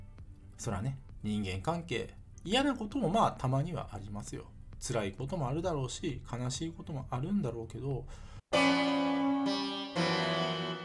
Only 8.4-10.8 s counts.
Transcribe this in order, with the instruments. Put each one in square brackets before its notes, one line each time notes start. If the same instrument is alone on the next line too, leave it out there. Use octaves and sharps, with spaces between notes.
[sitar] F3 B3 D5 [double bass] C#4
[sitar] G3
[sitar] F#2 E3 F3 [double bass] B3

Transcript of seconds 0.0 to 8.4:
そらね人間関係嫌なこともまあたまにはありますよ。辛いこともあるだろうし悲しいこともあるんだろうけど